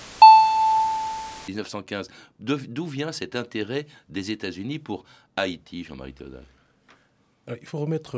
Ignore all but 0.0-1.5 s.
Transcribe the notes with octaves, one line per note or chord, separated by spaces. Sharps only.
A5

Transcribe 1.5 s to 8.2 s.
1915. D'où vient cet intérêt des États-Unis pour Haïti, Jean-Marie Théodore? Il faut remettre